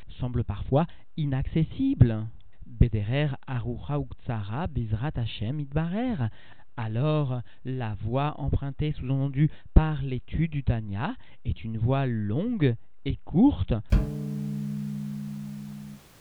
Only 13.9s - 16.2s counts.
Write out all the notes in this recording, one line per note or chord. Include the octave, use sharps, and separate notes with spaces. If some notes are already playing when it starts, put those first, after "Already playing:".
D3 G#3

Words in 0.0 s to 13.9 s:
semble parfois inaccessible. Bederer Arucha Uktsara Bizrat Hashem. Alors, la voie empruntée sous-entendue par l'étude du Tanya est une voie longue et courte,